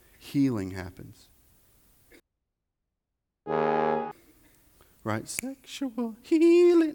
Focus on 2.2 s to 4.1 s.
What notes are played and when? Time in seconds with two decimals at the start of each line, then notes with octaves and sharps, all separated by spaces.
3.48 D#2 G#4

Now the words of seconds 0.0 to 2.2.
Healing happens.